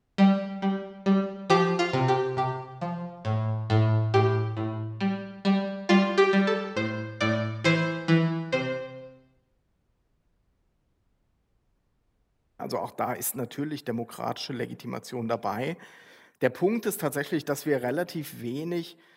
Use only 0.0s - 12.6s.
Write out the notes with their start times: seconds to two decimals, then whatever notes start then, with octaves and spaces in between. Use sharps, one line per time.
0.18 G3
0.62 G3
1.06 G3
1.50 F3 G4
1.79 F4
1.93 C3
2.08 G4
2.37 C3 G4
2.81 F3
3.25 A2
3.70 A2
4.14 A2 G4
4.57 A2
5.01 G3
5.45 G3
5.89 G3 F4
6.18 G4
6.33 G3
6.47 A4
6.76 A2 C5
7.21 A2 D5
7.64 E3 C5
8.08 E3
8.52 C3 C5